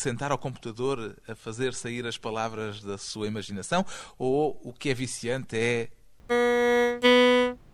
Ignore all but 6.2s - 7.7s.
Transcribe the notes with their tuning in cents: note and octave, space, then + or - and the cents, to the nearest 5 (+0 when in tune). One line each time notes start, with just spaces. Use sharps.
B3 -40
B3 +5